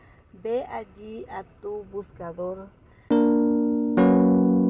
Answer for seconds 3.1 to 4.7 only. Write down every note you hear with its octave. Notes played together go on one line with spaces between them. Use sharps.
A#3 D4 A#4
F#3 A#3 C#4 F#4 B4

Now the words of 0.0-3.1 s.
Ve allí a tu buscador